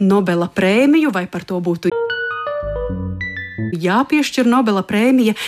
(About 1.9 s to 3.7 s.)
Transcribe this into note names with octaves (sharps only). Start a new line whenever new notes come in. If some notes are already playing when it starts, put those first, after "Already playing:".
A#4
F#6
D#6
D5
G#1
B4
F#2
B6
A6
A2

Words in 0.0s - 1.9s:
Nobela prēmiju, vai par to būtu